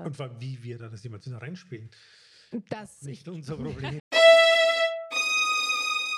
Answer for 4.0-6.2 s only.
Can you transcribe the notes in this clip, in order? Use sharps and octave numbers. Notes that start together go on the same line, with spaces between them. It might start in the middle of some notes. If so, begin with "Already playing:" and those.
E5
D#6